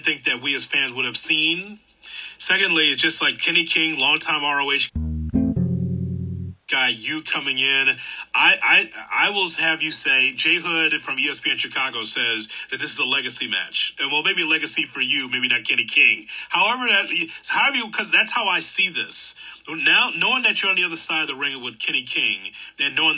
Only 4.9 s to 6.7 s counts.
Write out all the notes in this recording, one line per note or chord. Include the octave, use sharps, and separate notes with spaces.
D#2
G#1 E2 A3 C4
F#2 C3 F3 F#3